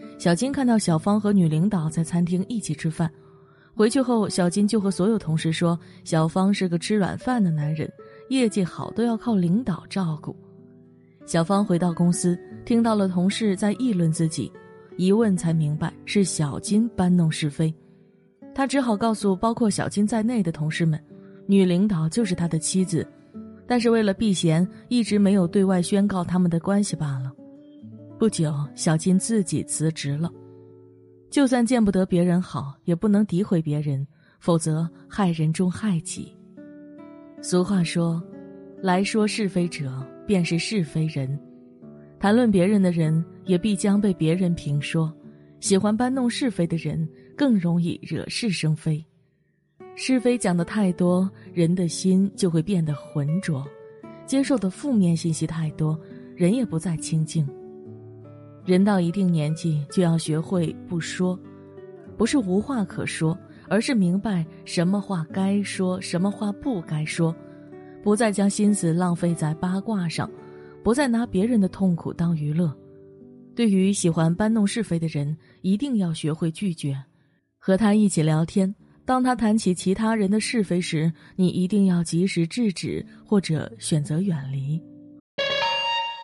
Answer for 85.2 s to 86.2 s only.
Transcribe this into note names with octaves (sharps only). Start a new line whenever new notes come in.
C#5
C#5
A#5